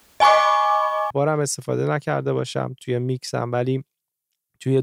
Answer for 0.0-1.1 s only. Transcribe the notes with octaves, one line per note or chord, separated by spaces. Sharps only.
D#5 G#5 B5 C#6 D6